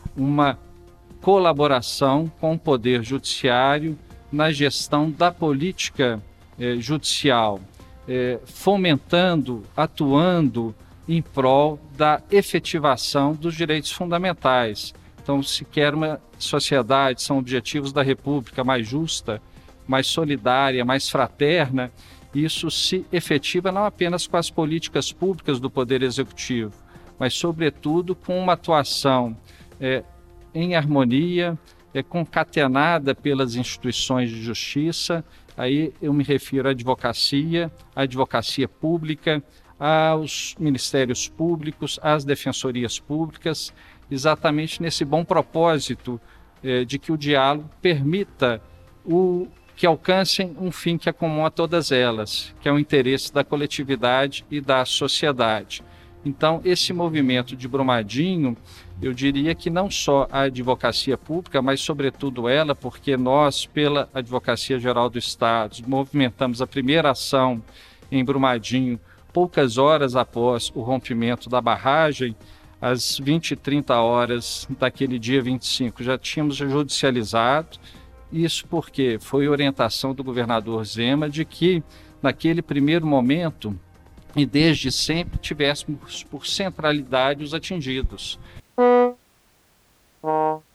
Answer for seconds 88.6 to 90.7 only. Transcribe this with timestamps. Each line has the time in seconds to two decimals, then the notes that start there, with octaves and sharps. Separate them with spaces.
88.78 B3
90.24 D#3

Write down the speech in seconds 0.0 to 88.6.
uma colaboração com o Poder Judiciário na gestão da política eh, judicial, eh, fomentando, atuando em prol da efetivação dos direitos fundamentais. Então, se quer uma sociedade, são objetivos da República mais justa, mais solidária, mais fraterna, isso se efetiva não apenas com as políticas públicas do Poder Executivo, mas, sobretudo, com uma atuação é, em harmonia, é, concatenada pelas instituições de justiça. Aí eu me refiro à advocacia, à advocacia pública, aos ministérios públicos, às defensorias públicas, exatamente nesse bom propósito eh, de que o diálogo permita o, que alcancem um fim que acomode todas elas, que é o interesse da coletividade e da sociedade. Então, esse movimento de Brumadinho, eu diria que não só a advocacia pública, mas sobretudo ela, porque nós, pela Advocacia Geral do Estado, movimentamos a primeira ação em Brumadinho poucas horas após o rompimento da barragem, às 20 e 30 horas daquele dia 25, já tínhamos judicializado. Isso porque foi orientação do governador Zema de que, naquele primeiro momento, e desde sempre tivéssemos por centralidade os atingidos.